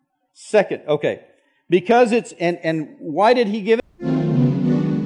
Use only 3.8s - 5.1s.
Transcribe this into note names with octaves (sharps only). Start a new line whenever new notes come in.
D#3 F#3 A3 C4 F4
C#3 F#3 B3
D#3 G#3 B3 D4 F#4